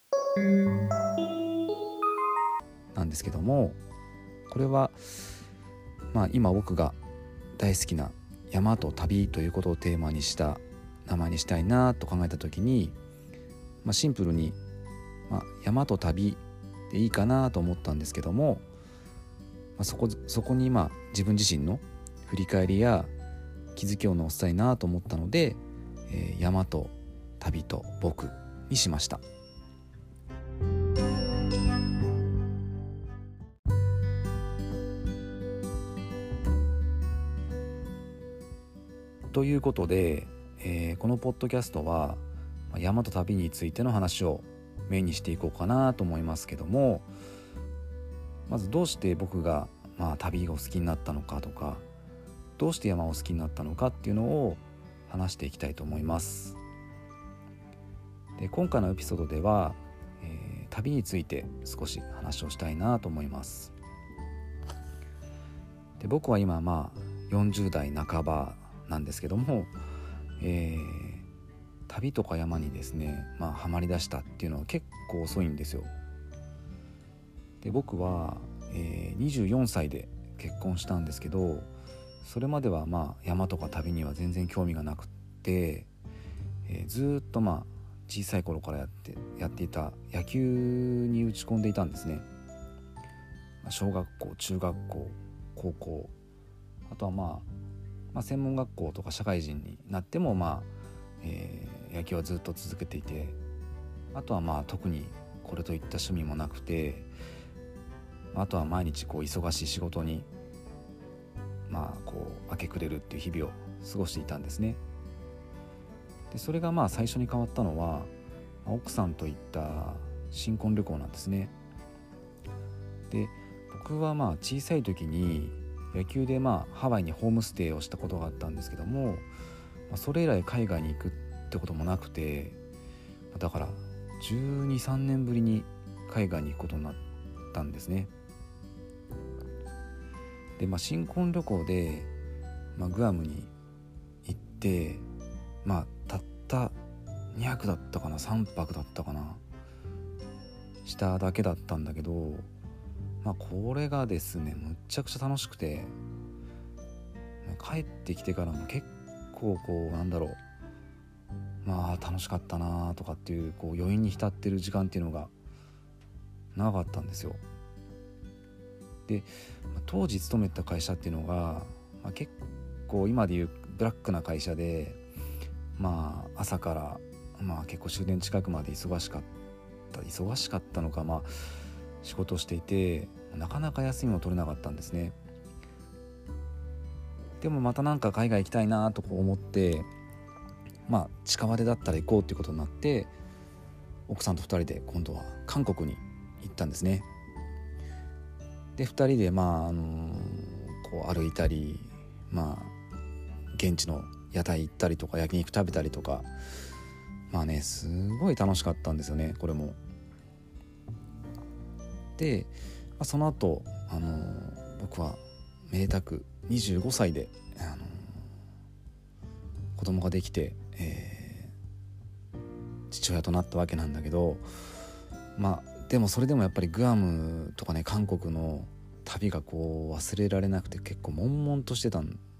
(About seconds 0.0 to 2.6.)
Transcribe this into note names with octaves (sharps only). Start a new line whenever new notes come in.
C#5
G3
G#2
E5
E4
G#4
D#6
C6
A#5